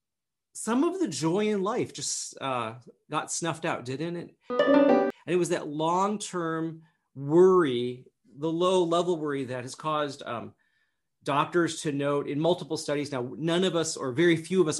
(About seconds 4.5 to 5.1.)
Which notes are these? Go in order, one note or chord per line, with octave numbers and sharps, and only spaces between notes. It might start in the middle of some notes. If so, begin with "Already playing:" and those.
Already playing: B3
D5
C#4
D4
B3 G4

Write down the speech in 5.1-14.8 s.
And it was that long term worry, the low level worry that has caused um, doctors to note in multiple studies now, none of us or very few of us